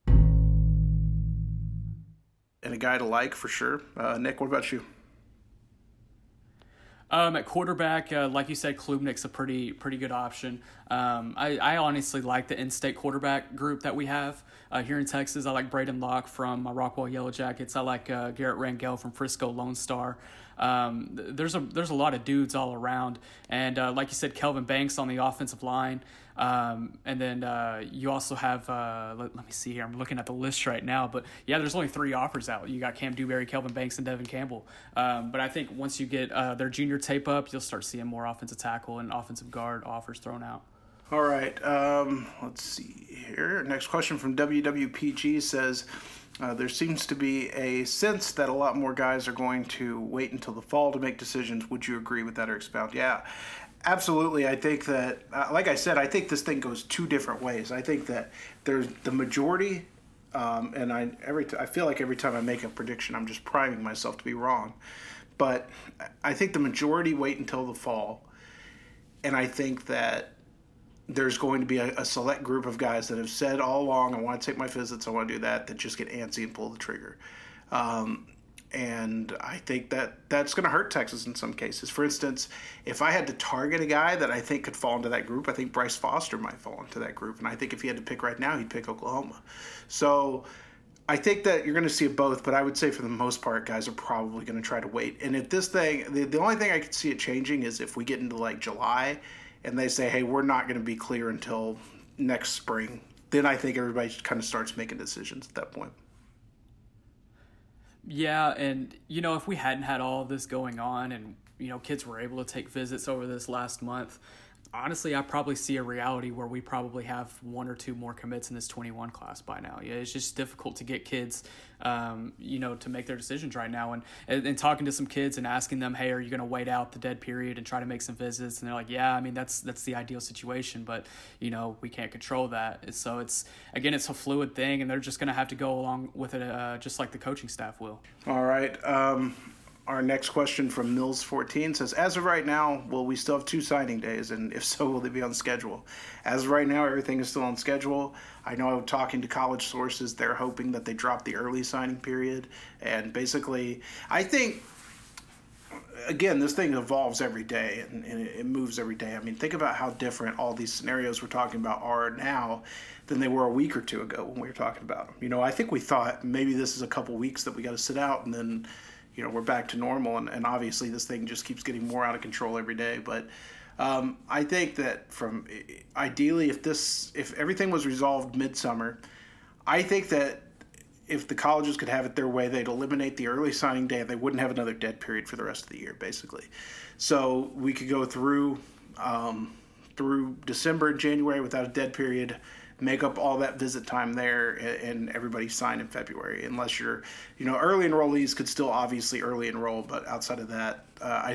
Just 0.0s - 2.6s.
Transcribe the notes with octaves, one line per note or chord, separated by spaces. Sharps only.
A1 D#3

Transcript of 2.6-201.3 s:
and a guy to like for sure. Uh, Nick, what about you? Um, at quarterback, uh, like you said, Klubnik's a pretty pretty good option. Um, I, I, honestly like the in-state quarterback group that we have uh, here in Texas. I like Braden Locke from uh, Rockwall Yellow Jackets. I like uh, Garrett Rangel from Frisco Lone Star. Um, there's a there's a lot of dudes all around, and uh, like you said, Kelvin Banks on the offensive line. Um, and then uh, you also have, let, let, me see here, I'm looking at the list right now, but yeah, there's only three offers out. You got Cam Dewberry, Kelvin Banks, and Devon Campbell. Um, but I think once you get their junior tape up, you'll start seeing more offensive tackle and offensive guard offers thrown out. All right. Um, let's see here. Next question from WWPG says, uh, there seems to be a sense that a lot more guys are going to wait until the fall to make decisions. Would you agree with that or expound? Yeah, Absolutely, I think that, uh, like I said, I think this thing goes two different ways. I think that there's the majority, um, and I every t- I feel like every time I make a prediction, I'm just priming myself to be wrong. But I think the majority wait until the fall, and I think that there's going to be a, a select group of guys that have said all along, "I want to take my visits, I want to do that," that just get antsy and pull the trigger. Um, and I think that that's going to hurt Texas in some cases. For instance, if I had to target a guy that I think could fall into that group, I think Bryce Foster might fall into that group, and I think if he had to pick right now, he'd pick Oklahoma. So I think that you're going to see it both, but I would say for the most part, guys are probably going to try to wait. And if this thing, the, the only thing I could see it changing is if we get into like July and they say, hey, we're not going to be clear until next spring. Then I think everybody kind of starts making decisions at that point. Yeah, and you know, if we hadn't had all this going on and you know, kids were able to take visits over this last month, honestly, I probably see a reality where we probably have one or two more commits in this 21 class by now. Yeah, it's just difficult to get kids, um, you know, to make their decisions right now. And, and, and talking to some kids and asking them, hey, are you going to wait out the dead period and try to make some visits? And they're like, yeah, I mean, that's that's the ideal situation, but you know, we can't control that. So it's again, it's a fluid thing, and they're just going to have to go along with it, uh, just like the coaching staff will. All right. Um our next question from Mills14 says, As of right now, will we still have two signing days? And if so, will they be on schedule? As of right now, everything is still on schedule. I know I'm talking to college sources, they're hoping that they drop the early signing period. And basically, I think, again, this thing evolves every day and, and it moves every day. I mean, think about how different all these scenarios we're talking about are now than they were a week or two ago when we were talking about them. You know, I think we thought maybe this is a couple weeks that we got to sit out and then you know we're back to normal and, and obviously this thing just keeps getting more out of control every day. But um, i think that from ideally if this if everything was resolved midsummer i think that if the colleges could have it their way they'd eliminate the early signing day and they wouldn't have another dead period for the rest of the year basically. So we could go through um, through december and january without a dead period make up all that visit time there and, everybody sign in February. Unless you're, you know, early enrollees could still obviously early enroll, but outside of that, uh, I